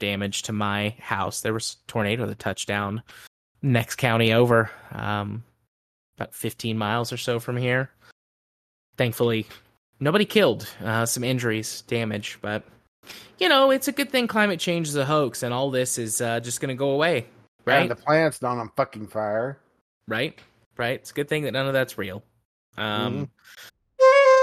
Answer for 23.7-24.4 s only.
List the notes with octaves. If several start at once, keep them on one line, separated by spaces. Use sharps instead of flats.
C5
C#5
C5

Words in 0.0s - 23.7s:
damage to my house. There was a tornado that touched down next county over, um, about 15 miles or so from here. Thankfully, nobody killed. Uh, some injuries, damage, but you know, it's a good thing climate change is a hoax and all this is uh, just going to go away, right? And the planet's not on fucking fire. right? Right? It's a good thing that none of that's real. Um,